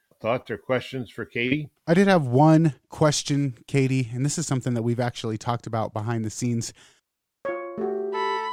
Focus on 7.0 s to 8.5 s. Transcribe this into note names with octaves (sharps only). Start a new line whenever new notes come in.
F4 C#5
A3 F#4 G4
A4 B5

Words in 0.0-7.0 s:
thoughts or questions for Katie? I did have one question, Katie, and this is something that we've actually talked about behind the scenes.